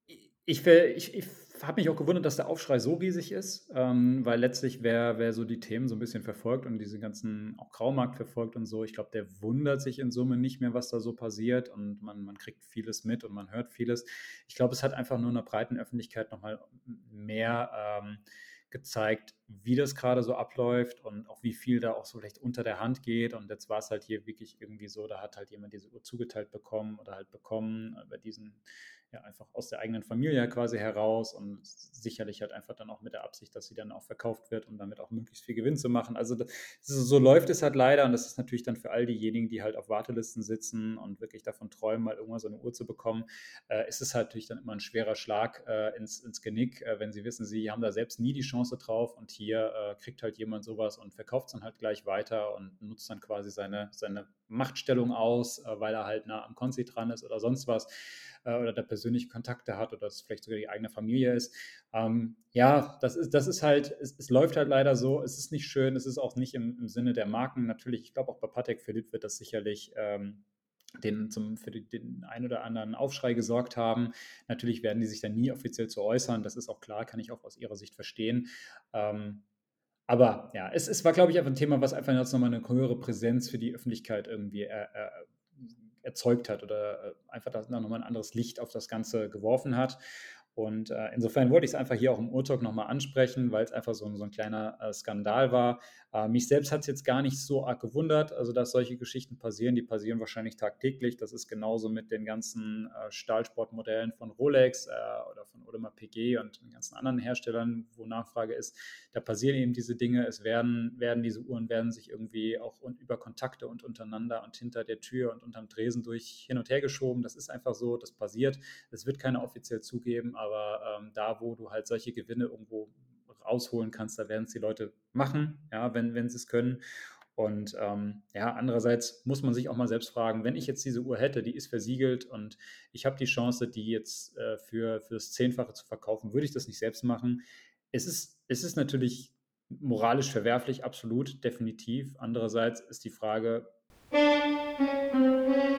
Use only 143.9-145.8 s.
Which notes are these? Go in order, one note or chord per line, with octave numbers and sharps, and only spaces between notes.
D4
C#4
C4
C#4